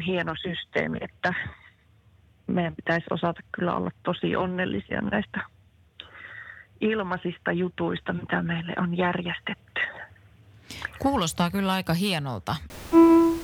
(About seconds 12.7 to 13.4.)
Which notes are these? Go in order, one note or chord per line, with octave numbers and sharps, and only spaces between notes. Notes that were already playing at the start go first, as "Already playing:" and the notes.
E4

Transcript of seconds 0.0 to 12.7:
hieno systeemi, että meidän pitäisi osata kyllä olla tosi onnellisia näistä ilmaisista jutuista, mitä meille on järjestetty. Kuulostaa kyllä aika hienolta,